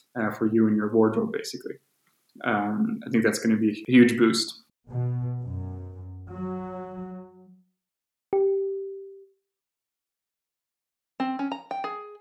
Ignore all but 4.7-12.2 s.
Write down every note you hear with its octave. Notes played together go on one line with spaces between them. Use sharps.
B2
F#2
F#3
G4
C4
C#4
A#5
G5
G#4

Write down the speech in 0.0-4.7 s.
for you and your wardrobe, basically um, I think that's going to be a huge boost.